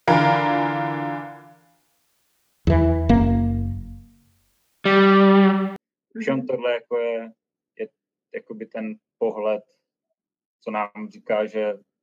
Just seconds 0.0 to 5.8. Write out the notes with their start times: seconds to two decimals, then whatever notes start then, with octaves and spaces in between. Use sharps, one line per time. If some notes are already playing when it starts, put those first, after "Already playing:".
0.07 D3 E3 F4 A#4
2.67 E2 E3
3.09 F#1 A#3
4.85 G3